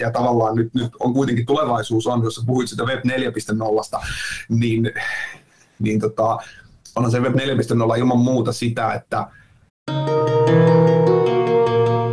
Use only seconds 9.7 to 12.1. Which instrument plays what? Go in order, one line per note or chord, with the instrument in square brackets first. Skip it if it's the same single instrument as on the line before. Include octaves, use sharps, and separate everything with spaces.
[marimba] C#3 [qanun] D#4
[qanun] A#4
[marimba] B2
[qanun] A#4
E3
A#4
A#4
F#4
A#3
A#3
[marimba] A#2 [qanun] A#3
[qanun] A#3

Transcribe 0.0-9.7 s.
ja tavallaan nyt, nyt on kuitenkin tulevaisuus on, jos puhuit sitä Web 4.0, niin, niin tota, onhan se Web 4.0 ilman muuta sitä, että